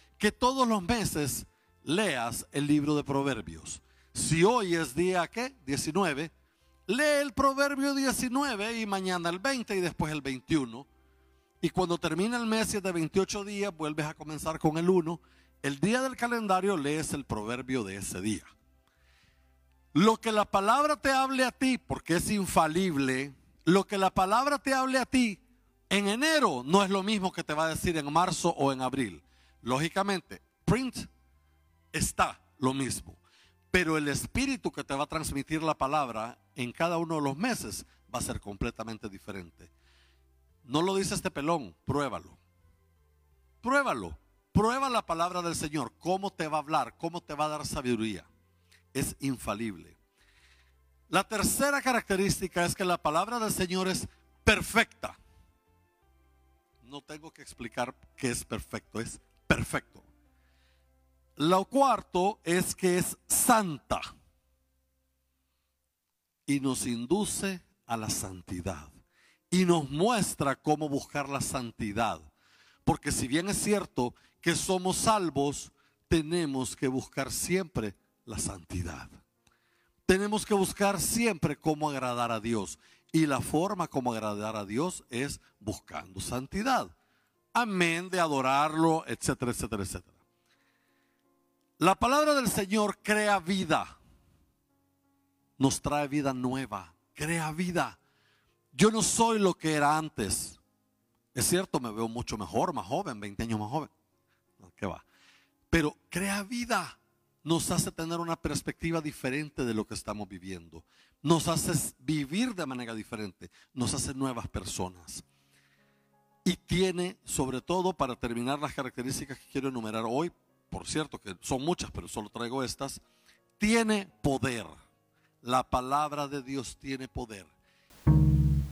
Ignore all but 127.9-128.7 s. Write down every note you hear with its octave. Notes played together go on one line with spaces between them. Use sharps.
C#2 D#3